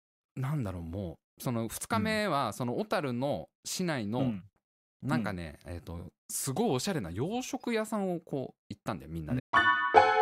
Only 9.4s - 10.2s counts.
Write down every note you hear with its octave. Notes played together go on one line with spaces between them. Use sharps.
B5 C#6 D#6 F#6 A6
A4 C5 F#5 G#5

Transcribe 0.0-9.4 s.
なんだろう、もう、その2日目は、その小樽の市内の、うん なんかね、えっ、と、すごいおしゃれな洋食屋さんをこう行ったんだよ、みんなで。